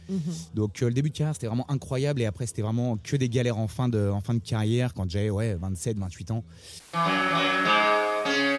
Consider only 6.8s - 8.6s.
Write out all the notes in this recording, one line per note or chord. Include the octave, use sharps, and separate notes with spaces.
E3
F#2 F#3
E3
F#2 F#3
G#2 G#3
C#3 C#4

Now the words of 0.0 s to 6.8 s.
Mhm. Donc le début de carrière c'était vraiment incroyable et après c'était vraiment que des galères en fin de en fin de carrière quand j'avais ouais 27, 28 ans.